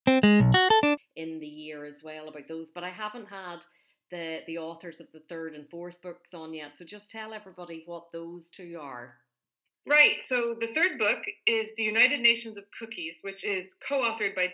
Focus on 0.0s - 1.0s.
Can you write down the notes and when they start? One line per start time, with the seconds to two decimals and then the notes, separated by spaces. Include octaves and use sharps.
0.07 C4
0.23 G#3
0.40 B1
0.54 F#4
0.70 A4
0.83 D4